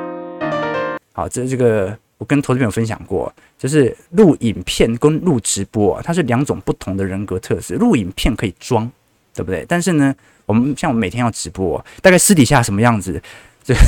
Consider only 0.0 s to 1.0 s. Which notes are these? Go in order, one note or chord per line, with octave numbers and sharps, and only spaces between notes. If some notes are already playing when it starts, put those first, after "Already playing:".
Already playing: F3 C4 D#4
D#3 A#3 D4 D#5
D5
A#4
C5